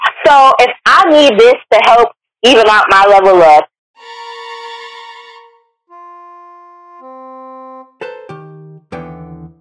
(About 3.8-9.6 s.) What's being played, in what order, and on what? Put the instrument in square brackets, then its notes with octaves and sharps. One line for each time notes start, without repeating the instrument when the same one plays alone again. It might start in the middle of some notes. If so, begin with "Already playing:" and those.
[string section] A#4 A#5 B5 C#6 A6
[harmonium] F4
C4
[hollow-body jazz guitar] A4 B4 C5 A5 A#5
D#3 G4
D#2 D3 E3 B3 E4 G5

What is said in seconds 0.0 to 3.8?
So if I need this to help even out my level of